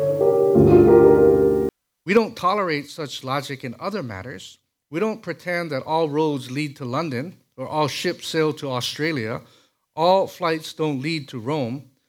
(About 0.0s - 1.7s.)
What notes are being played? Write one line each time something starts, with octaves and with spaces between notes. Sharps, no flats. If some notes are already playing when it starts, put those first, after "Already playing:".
Already playing: D3 A4 C#5
G4 A#4
D2 D3 A3 F4 A4
F4 A4
G4 A#4
G4 A#4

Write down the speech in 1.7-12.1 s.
We don't tolerate such logic in other matters. We don't pretend that all roads lead to London or all ships sail to Australia. All flights don't lead to Rome.